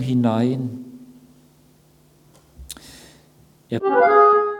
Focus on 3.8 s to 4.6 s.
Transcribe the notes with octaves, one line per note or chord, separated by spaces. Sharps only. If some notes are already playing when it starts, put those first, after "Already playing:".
G4
C#4
B4
F5
G#4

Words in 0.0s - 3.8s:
hinein. Er